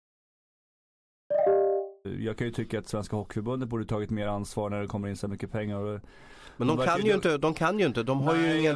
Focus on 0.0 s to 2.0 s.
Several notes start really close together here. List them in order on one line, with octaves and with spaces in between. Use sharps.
D5 D#5 G5 F5 G4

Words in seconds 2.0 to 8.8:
jag kan ju tycka att Svenska Hockeyförbundet borde tagit mer ansvar när det kommer in så mycket pengar. Men de, de kan ju inte, de kan ju inte, de har Nej, ju ingen